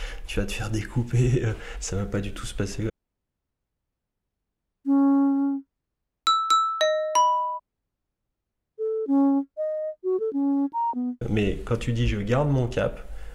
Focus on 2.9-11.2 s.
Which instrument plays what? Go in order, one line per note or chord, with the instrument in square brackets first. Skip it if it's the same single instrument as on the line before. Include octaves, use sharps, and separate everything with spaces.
[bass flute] C#4
[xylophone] E6
E6
D#5
B5
[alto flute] A4
C#4
D#5
F#4
A4
C#4
A#5
B3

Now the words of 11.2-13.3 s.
Mais quand tu dis je garde mon cap,